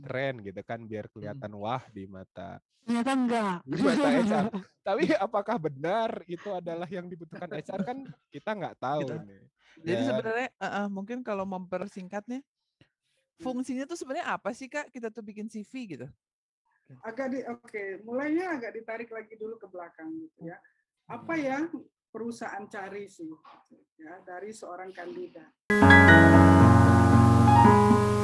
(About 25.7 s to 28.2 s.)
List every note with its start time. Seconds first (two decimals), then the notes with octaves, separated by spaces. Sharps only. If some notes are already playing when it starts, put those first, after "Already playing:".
Already playing: G#3 G#6 B6
25.82 F#2
25.90 G#6 B6
26.08 E3 F#6 A#6
26.34 F#2
26.60 A#2
26.87 A#2
27.13 A#2
27.38 A#2
27.47 G#5
27.56 A#5
27.65 G#3 G#5 B5
27.90 G#3